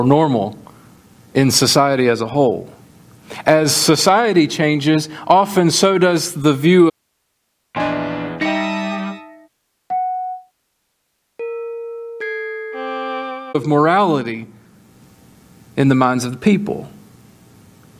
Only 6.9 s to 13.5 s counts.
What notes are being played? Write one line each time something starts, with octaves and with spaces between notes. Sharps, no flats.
A#1 E2 D4 D#5 G#5 C6
G3 D#4 E5 G5 A5 D#6 A#6 C#7
F#5
A#4
A4 G#6 C7
C4 D6